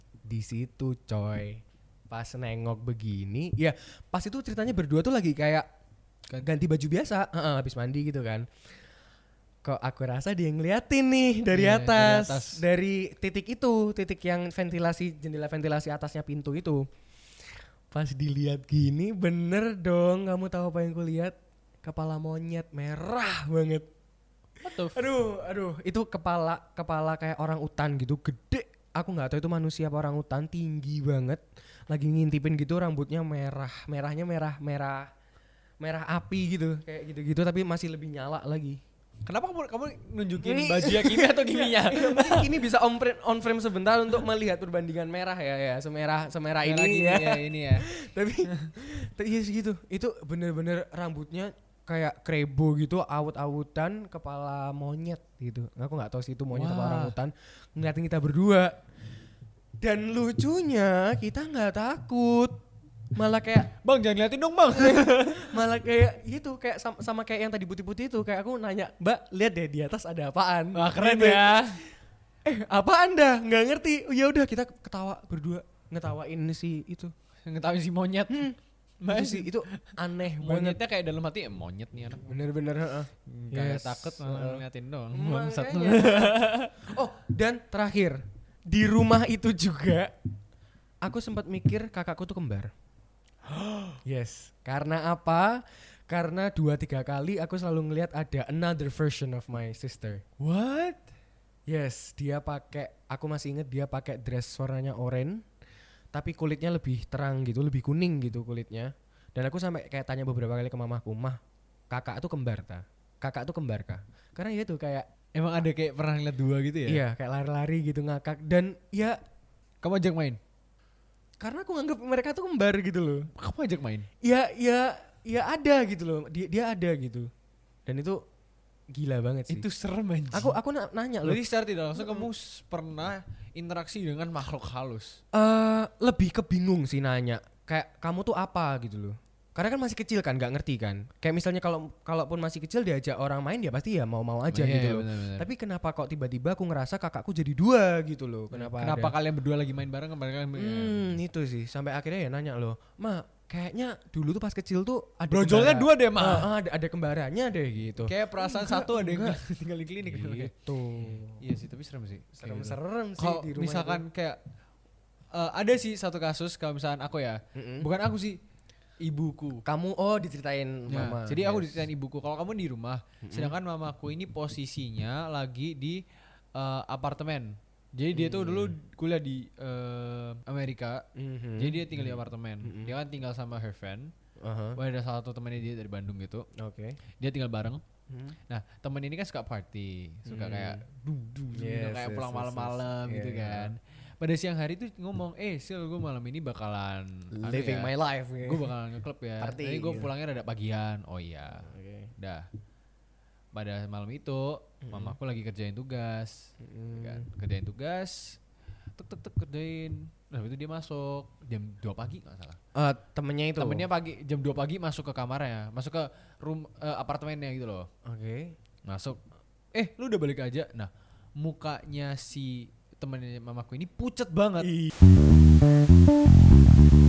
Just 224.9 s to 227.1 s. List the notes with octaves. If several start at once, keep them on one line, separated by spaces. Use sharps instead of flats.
F#2
D2
D#2
D3
F2
D4
F1
C#2
D#1
D2
D2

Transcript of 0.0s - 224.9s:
Di situ coy. Pas nengok begini, ya pas itu ceritanya berdua tuh lagi kayak Gan- ganti baju biasa, Heeh, habis mandi gitu kan. Kok aku rasa dia ngeliatin nih dari Iya, dari atas, atas. dari titik itu, titik yang ventilasi jendela ventilasi atasnya pintu itu. Pas dilihat gini, bener dong, kamu tahu apa yang kulihat? Kepala monyet merah banget. Aduh, aduh, itu kepala kepala kayak orang utan gitu, gede. Aku nggak tahu itu manusia apa orang utan, tinggi banget. Lagi ngintipin gitu, rambutnya merah, merahnya merah, merah, merah api gitu, kayak gitu-gitu. Tapi masih lebih nyala lagi. Kenapa kamu kamu nunjukin Ini- baju ya kimi atau giminya? Mungkin ini bisa on frame, on frame sebentar untuk melihat perbandingan merah ya, ya, semerah, semerah Merah ini gini ya. ya, ini ya. tapi tapi iya sih gitu itu bener-bener rambutnya kayak krebo gitu awut-awutan kepala monyet gitu aku nggak tahu sih itu monyet Wah. orang hutan ngeliatin kita berdua dan lucunya kita nggak takut malah kayak Bang, jangan liatin dong, Bang. malah kayak gitu kayak sama, sama kayak yang tadi putih-putih itu kayak aku nanya mbak lihat deh di atas ada apaan Wah, keren Gitu. ya. eh apaan dah nggak ngerti oh, ya udah kita ketawa berdua ngetawain si itu Ngetawain si monyet. Hmm. itu sih itu aneh banget Monyetnya kayak dalam hati eh, monyet nih anak. bener-bener heeh. Gak Yes. takut malah ngeliatin doang. Bangsat lu. oh dan terakhir di rumah itu juga aku sempat mikir kakakku tuh kembar yes. Karena apa? Karena dua tiga kali aku selalu ngelihat ada another version of my sister. What? yes dia pakai aku masih inget dia pakai dress warnanya oranye tapi kulitnya lebih terang gitu lebih kuning gitu kulitnya. Dan aku sampai kayak tanya beberapa kali ke mamaku mah kakak tuh kembar ta? Kakak tuh kembar kah? Karena ya tuh kayak Emang ada kayak pernah ngeliat dua gitu ya? Iya, kayak lari-lari gitu ngakak. Dan ya Kamu ajak main? Karena aku nganggap mereka tuh kembar gitu loh. Kamu ajak main? Ya ya ya ada gitu loh. Dia dia ada gitu. Dan itu gila banget sih. Itu serem anjing. aku aku na- nanya loh. Berarti secara tidak langsung kamu pernah interaksi dengan makhluk halus. eh lebih kebingung sih nanya. Kayak kamu tuh apa gitu loh. Karena kan masih kecil kan, nggak ngerti kan. Kayak misalnya kalau kalaupun masih kecil diajak orang main ya pasti ya mau-mau aja Iya, gitu iya, loh. benar-benar. Tapi kenapa kok tiba-tiba aku ngerasa kakakku jadi dua gitu loh. Kenapa? Kenapa ada- kalian berdua lagi main bareng kemarin kalian Hmm, itu sih. Sampai akhirnya ya nanya loh, "Ma, kayaknya dulu tuh pas kecil tuh ada Brojolnya dua deh, Ma." Ah, ada ada kembarannya deh gitu. Kayak perasaan Enggak, satu ada yang tinggal di klinik. gitu. Iya sih, tapi serem sih. Kayak gitu. Serem-serem sih di rumah misalkan kayak eh, ada sih satu kasus kalau misalkan aku ya, Mm-mm. bukan aku sih, ibuku. Kamu oh diceritain Ya, mama. jadi aku Yes. diceritain ibuku. Kalau kamu di rumah, sedangkan mamaku ini posisinya lagi di eh, apartemen. Jadi dia tuh dulu kuliah di eh, Amerika. Mhm. Jadi dia tinggal di apartemen. Dia kan tinggal sama her friend. Wah, ada salah satu temannya dia dari Bandung gitu. Oke. Dia tinggal bareng. Hmm. Nah, temen ini kan suka party, suka Hmm. kayak dung dung, Yes, kayak yes, pulang yes, malam-malam yes. gitu Iya. kan. Pada siang hari tuh ngomong, eh sil gue malam ini bakalan anu Living ya, my life. gitu. Gue bakalan ngeklub ya. Party, Nanti gue gitu. pulangnya rada pagian. Oh iya. Oke. Dah. Pada malam itu, mamaku lagi kerjain tugas. ya kan? Kerjain tugas. Tek tek tek kerjain. Nah, itu dia masuk jam 2 pagi nggak salah. Eh, temennya itu. Temennya pagi jam 2 pagi masuk ke kamarnya, masuk ke room eh, apartemennya gitu loh. Oke. Masuk. Eh, lu udah balik aja. Nah, mukanya si temennya mamaku ini pucet banget.